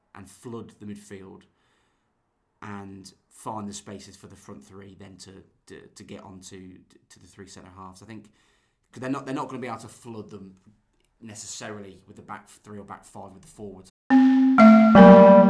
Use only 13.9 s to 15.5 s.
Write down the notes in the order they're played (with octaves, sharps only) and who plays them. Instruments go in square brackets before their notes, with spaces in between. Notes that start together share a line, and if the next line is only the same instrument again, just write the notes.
[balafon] C4
A3 E5
[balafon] F#3 A#3 A#4 [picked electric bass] G3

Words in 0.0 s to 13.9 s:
and flood the midfield and find the spaces for the front three, then to to, to get onto to the three centre halves. I think because they're not they're not going to be able to flood them necessarily with the back three or back five with the forwards.